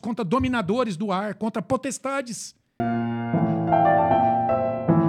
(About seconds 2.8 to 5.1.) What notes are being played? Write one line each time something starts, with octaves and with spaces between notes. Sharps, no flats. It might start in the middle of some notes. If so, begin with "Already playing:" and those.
Already playing: A#2 F5
A2 E3
F5
E5 G5
D5 F5
F5 A5
A#2 E5 G5
C5 E5
A2 E3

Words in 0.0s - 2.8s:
contra dominadores do ar, contra potestades.